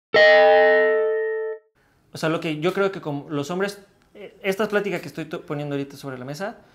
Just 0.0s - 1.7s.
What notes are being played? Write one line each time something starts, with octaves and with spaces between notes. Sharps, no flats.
A4 D#5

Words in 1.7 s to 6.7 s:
o sea, lo que yo creo que como los hombres, eh, esta plática que estoy to- poniendo ahorita sobre la mesa,